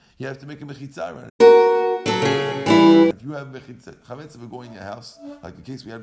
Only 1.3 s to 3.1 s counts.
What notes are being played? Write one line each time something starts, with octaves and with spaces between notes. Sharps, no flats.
F#4 A#4
F#3 A4
C#3 G#4
E3 G3 E4